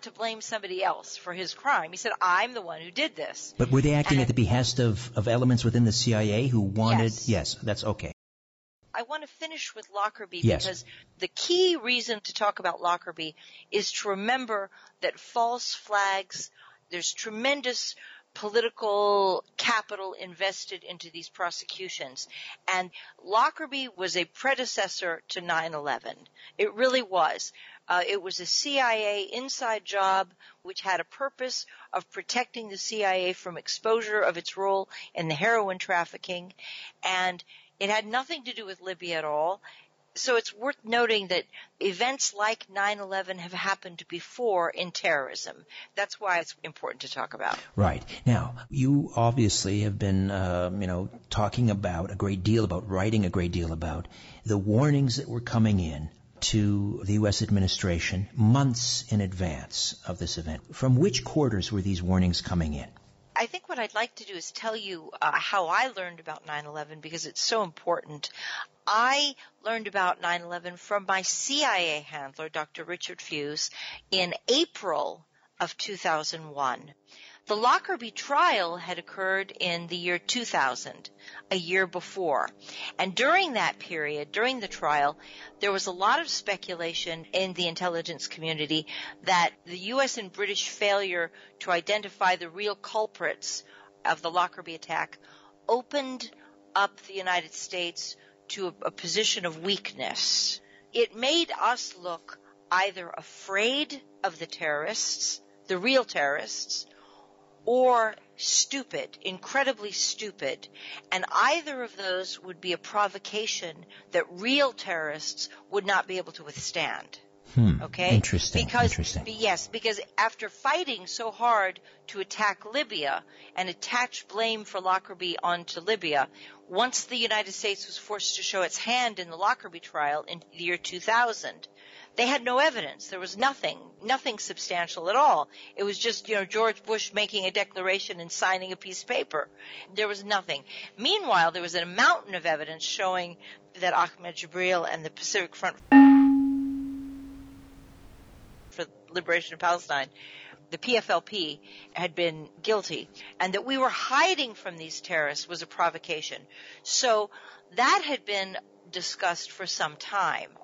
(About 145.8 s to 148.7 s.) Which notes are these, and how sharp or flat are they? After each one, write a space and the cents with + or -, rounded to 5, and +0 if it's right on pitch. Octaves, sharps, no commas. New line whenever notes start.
C#4 -25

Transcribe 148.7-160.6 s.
for Liberation of Palestine, the PFLP, had been guilty, and that we were hiding from these terrorists was a provocation. So that had been discussed for some time,